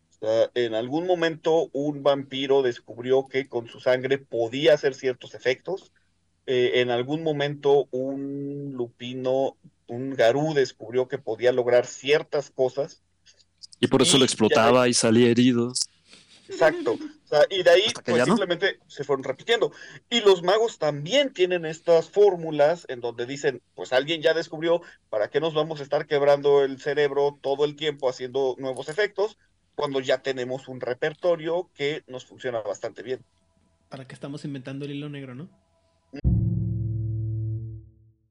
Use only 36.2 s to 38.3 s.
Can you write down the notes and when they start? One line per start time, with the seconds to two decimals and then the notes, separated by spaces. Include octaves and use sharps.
36.25 C#2 A2 C3 F3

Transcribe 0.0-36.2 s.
En algún momento un vampiro descubrió que con su sangre podía hacer ciertos efectos. Eh, en algún momento un lupino, un garú descubrió que podía lograr ciertas cosas. Y por eso Y lo ya explotaba y salía herido. Exacto. O sea, y de ahí que pues no. simplemente se fueron repitiendo. Y los magos también tienen estas fórmulas en donde dicen, pues alguien ya descubrió, ¿para qué nos vamos a estar quebrando el cerebro todo el tiempo haciendo nuevos efectos? Cuando ya tenemos un repertorio que nos funciona bastante bien. ¿Para qué estamos inventando el hilo negro, no?